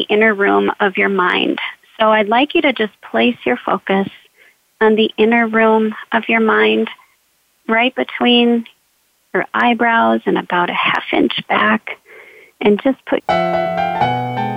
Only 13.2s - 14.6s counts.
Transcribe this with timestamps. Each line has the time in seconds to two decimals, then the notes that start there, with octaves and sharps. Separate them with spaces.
13.29 F3 E5 F#5
13.53 E5 F#5
13.66 F3
13.77 F5 G5
13.95 A5
14.01 B2 F#5 G#5
14.37 G#3 G5 A5